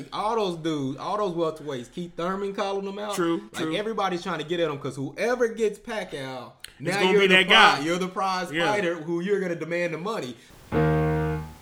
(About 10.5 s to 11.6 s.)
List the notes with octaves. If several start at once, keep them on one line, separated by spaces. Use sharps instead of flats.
D#2 D#3 A#3